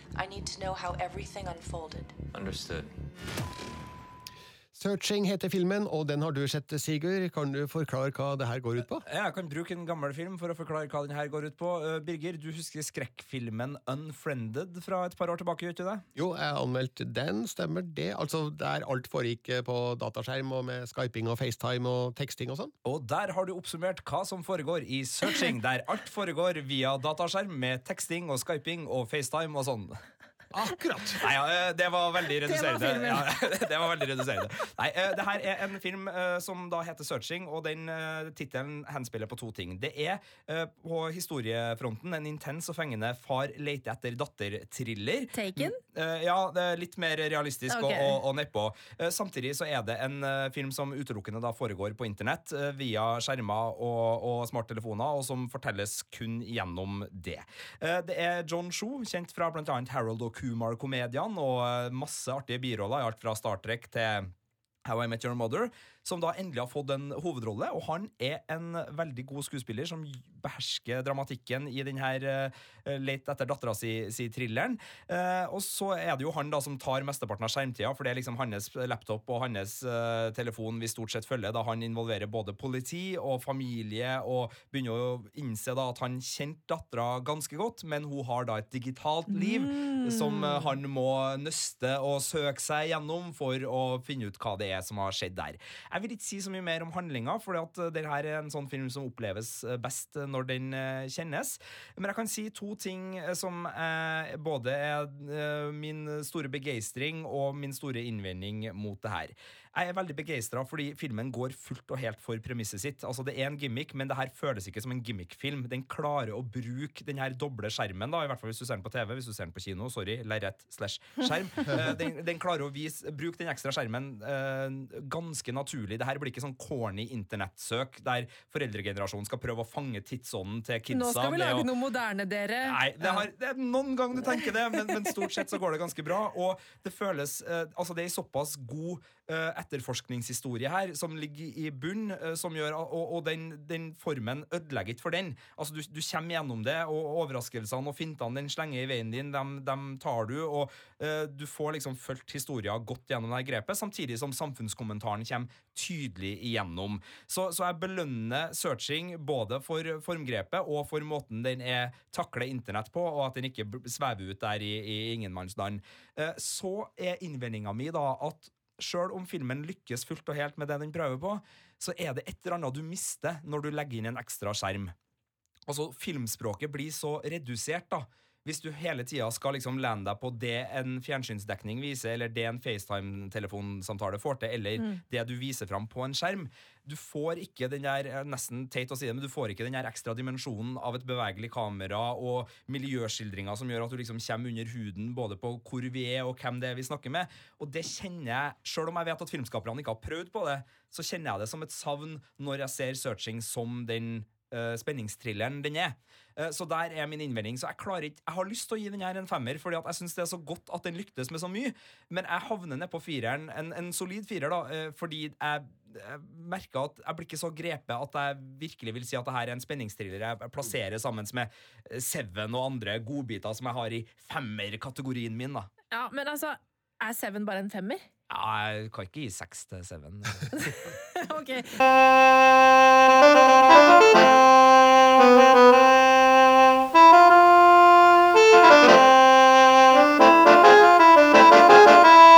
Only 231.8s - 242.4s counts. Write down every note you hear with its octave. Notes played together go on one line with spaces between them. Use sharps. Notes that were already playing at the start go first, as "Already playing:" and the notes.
Already playing: C4
C4
D4
C4
C4
C4
E4
D4
F4
A4
F3 A3 C4
B3
C4
B3
C4
E4
F4
F4
A4
F4
E4
D4
B3
F3 A3 C4
D4
A3 C4 E4
A3 D4 F4
C4 F4 G#4
F4
E4
D4
A3 C4 E4
A3 D4 F4
C4 F4 G#4
A3 D4 F4
E4